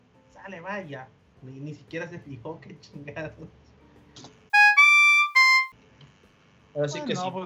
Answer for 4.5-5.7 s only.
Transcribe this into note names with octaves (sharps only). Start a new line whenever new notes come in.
G#5
D6
C6